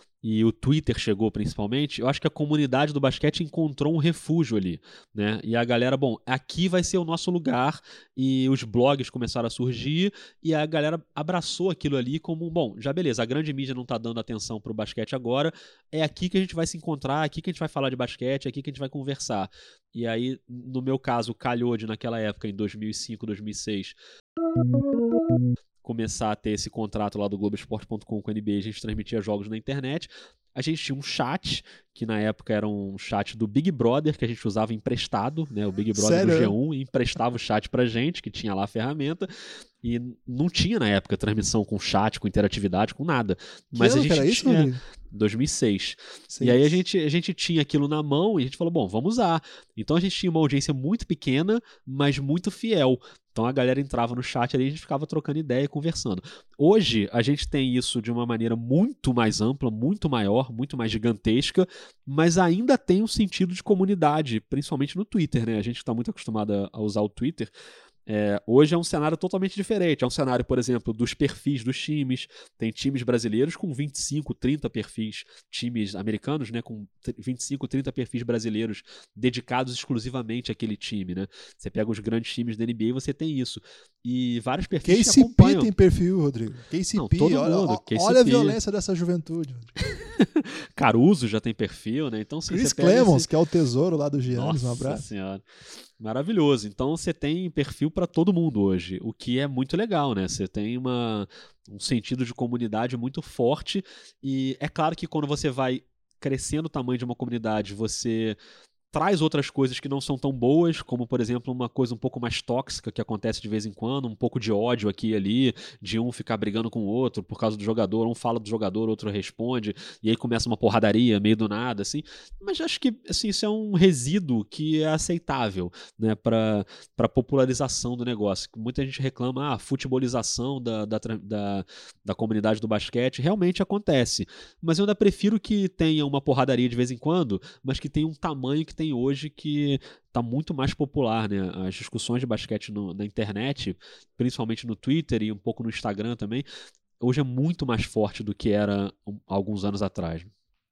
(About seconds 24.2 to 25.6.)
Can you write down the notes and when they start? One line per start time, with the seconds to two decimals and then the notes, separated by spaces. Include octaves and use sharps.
24.37 E4
24.56 B2
24.74 C#4
24.93 A#3
25.11 E4
25.29 B2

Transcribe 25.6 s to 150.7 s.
começar a ter esse contrato lá do Globoesporte.com com a NBA, a gente transmitia jogos na internet a gente tinha um chat, que na época era um chat do Big Brother, que a gente usava emprestado, né? O Big Brother Sério? do G1 emprestava o chat pra gente, que tinha lá a ferramenta. E não tinha na época transmissão com chat, com interatividade, com nada. Que Mas a ano gente que era isso, tinha. Rodrigo? 2006. Seis. E aí a gente, a gente tinha aquilo na mão e a gente falou, bom, vamos usar. Então a gente tinha uma audiência muito pequena, mas muito fiel. Então a galera entrava no chat ali e a gente ficava trocando ideia e conversando. Hoje a gente tem isso de uma maneira muito mais ampla, muito maior, muito mais gigantesca, mas ainda tem um sentido de comunidade, principalmente no Twitter, né? A gente está muito acostumado a usar o Twitter. É, hoje é um cenário totalmente diferente. É um cenário, por exemplo, dos perfis dos times. Tem times brasileiros com 25, 30 perfis, times americanos, né, com 25, 30 perfis brasileiros dedicados exclusivamente àquele time, né? Você pega os grandes times da NBA e você tem isso. E vários perfis que KCP acompanham. tem perfil, Rodrigo. KCP, Não, todo olha, mundo, KCP. olha a violência dessa juventude. Caruso já tem perfil, né? Então, sim, Chris Clemons, esse- que é o tesouro lá do Giannis, um Nossa abraço. senhora. Maravilhoso. Então você tem perfil para todo mundo hoje, o que é muito legal, né? Você tem uma, um sentido de comunidade muito forte e é claro que quando você vai crescendo o tamanho de uma comunidade, você traz outras coisas que não são tão boas, como por exemplo uma coisa um pouco mais tóxica que acontece de vez em quando, um pouco de ódio aqui e ali, de um ficar brigando com o outro por causa do jogador, um fala do jogador, outro responde, e aí começa uma porradaria meio do nada, assim. Mas acho que assim, isso é um resíduo que é aceitável, né, para popularização do negócio. Muita gente reclama, ah, a futebolização da, da, da, da comunidade do basquete realmente acontece, mas eu ainda prefiro que tenha uma porradaria de vez em quando, mas que tenha um tamanho que tem hoje que está muito mais popular, né? As discussões de basquete no- na internet, principalmente no Twitter e um pouco no Instagram também, hoje é muito mais forte do que era alguns anos atrás.